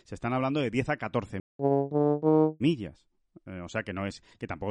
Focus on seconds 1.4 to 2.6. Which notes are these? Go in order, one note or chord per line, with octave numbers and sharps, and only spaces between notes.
C#3
D3
D#3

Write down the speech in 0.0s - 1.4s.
se están hablando de 10 a 14